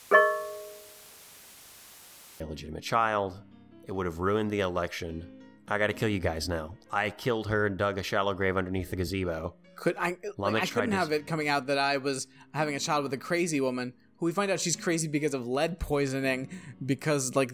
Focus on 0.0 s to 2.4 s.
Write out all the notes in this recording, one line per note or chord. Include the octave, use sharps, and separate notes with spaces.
G#4 A#4 D#5 C#6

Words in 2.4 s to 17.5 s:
illegitimate child. It would have ruined the election. I gotta kill you guys now. I killed her and dug a shallow grave underneath the gazebo. Could I? Like, I couldn't to- have it coming out that I was having a child with a crazy woman. Who we find out she's crazy because of lead poisoning, because like